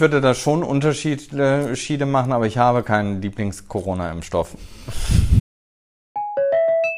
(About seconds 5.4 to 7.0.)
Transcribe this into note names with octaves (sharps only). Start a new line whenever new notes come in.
G#5
C#5
E5
E5
E7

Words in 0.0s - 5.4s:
würde da schon Unterschiede machen, aber ich habe keinen Lieblings-Corona-Impfstoff.